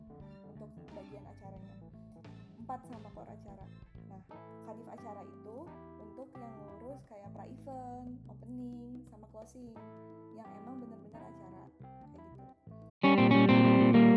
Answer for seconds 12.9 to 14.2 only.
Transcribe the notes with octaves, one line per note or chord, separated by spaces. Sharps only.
G3 C#4
A#2 C4
G3 C#4
A#2 C4
G3
A#2
G3 A#3